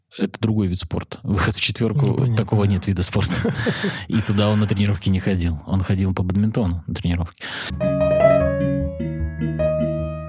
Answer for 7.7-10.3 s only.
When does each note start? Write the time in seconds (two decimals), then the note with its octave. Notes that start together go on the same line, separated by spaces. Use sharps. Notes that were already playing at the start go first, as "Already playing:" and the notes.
Already playing: D#2 C#3 F#3 C#4
7.81 C#3 F#3 C#4 D#5
8.01 D#2 D#5
8.11 D#5
8.20 C#3 F#3 C#4 E5
8.30 D#5
8.40 D#2 C#5
8.60 C#3 F#3 C#4
8.80 D#2
9.00 D#3 A#3 E4
9.19 D#2
9.39 D#3 A#3 E4
9.59 D#2 D#5
9.79 D#3 A#3 E4
9.99 D#2